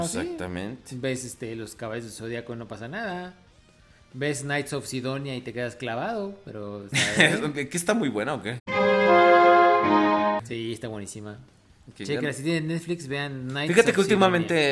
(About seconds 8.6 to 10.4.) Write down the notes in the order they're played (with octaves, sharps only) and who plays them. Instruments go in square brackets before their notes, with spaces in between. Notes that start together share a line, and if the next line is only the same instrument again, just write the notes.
[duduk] G3 [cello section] G#4 C5
[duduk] F4
[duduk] G#3 [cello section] D#4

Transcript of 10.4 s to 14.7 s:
sí, está buenísima. Chequen, si tienen Netflix, vean Knights Fíjate que últimamente Sidonia.